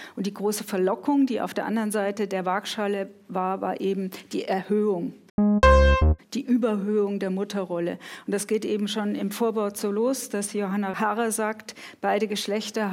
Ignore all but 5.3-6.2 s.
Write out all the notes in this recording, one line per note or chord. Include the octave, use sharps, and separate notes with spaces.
G#3
C#2 C5
D#2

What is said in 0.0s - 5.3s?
Und die große Verlockung, die auf der anderen Seite der Waagschale war, war eben die Erhöhung